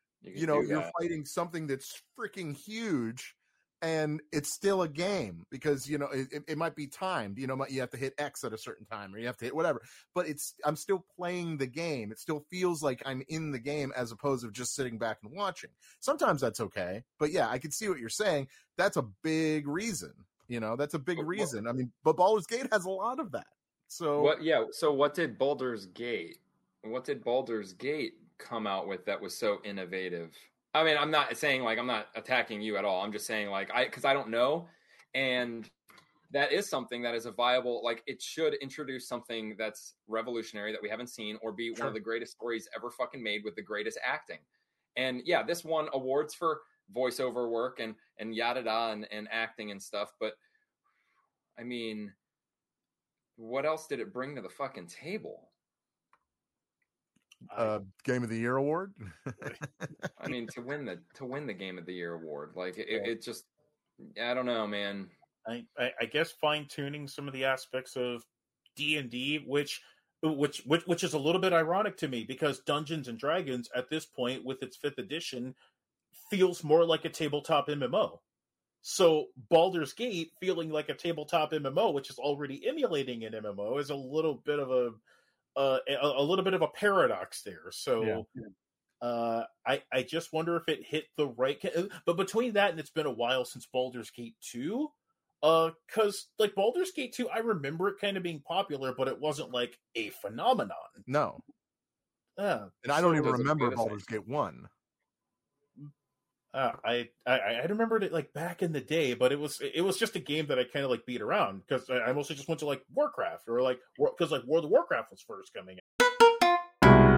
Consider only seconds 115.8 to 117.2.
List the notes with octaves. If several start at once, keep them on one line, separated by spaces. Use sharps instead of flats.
B4
A#4
F4
C2 B2 G#3 E4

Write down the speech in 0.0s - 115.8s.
can you know you're fighting something that's freaking huge and it's still a game because you know it, it- it might be timed. You know you have to hit x at a certain time or you have to hit whatever but it's i'm still playing the game. It still feels like i'm in the game as opposed to just sitting back and watching. Sometimes that's okay but yeah i can see what you're saying. That's a big reason you know that's a big reason i mean but Baldur's Gate has a lot of that so What? Yeah. So what did Baldur's Gate? What did Baldur's Gate come out with that was so innovative? I mean, I'm not saying like I'm not attacking you at all. I'm just saying like I because I don't know, and that is something that is a viable like it should introduce something that's revolutionary that we haven't seen or be one of the greatest stories ever fucking made with the greatest acting. And yeah, this won awards for voiceover work and and yada da and, and acting and stuff, but I mean what else did it bring to the fucking table? uh game of the year award I mean, to win the to win the game of the year award, like it, Yeah. it just, I don't know, man. I, I, I guess fine tuning some of the aspects of D and D, which which which which is a little bit ironic to me because Dungeons and Dragons at this point with its fifth edition feels more like a tabletop MMO. So Baldur's Gate feeling like a tabletop MMO, which is already emulating an MMO, is a little bit of a uh, a, a little bit of a paradox there. So uh, I I just wonder if it hit the right. ca- But between that and it's been a while since Baldur's Gate two, uh, because like Baldur's Gate two, I remember it kind of being popular, but it wasn't like a phenomenon. no Uh, and i don't So even remember feel the? Baldur's Gate 1 uh, I, I I remembered it like back in the day, but it was it was just a game that I kind of like beat around because I, I mostly just went to like Warcraft or like because like World of Warcraft was first coming